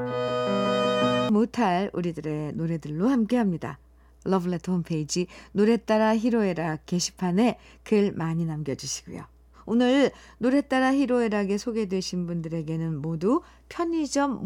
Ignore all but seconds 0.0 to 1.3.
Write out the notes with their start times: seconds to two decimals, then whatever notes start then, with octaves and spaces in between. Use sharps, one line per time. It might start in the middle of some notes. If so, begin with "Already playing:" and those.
Already playing: B2 B3
0.10 B3 D#5
0.28 B3
0.47 G3
0.65 B3
0.83 B3
1.01 B2